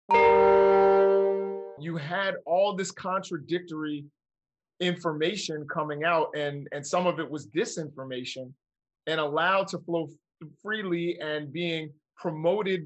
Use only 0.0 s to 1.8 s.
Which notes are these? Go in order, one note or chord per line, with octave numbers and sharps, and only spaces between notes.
G3 A#4 A#5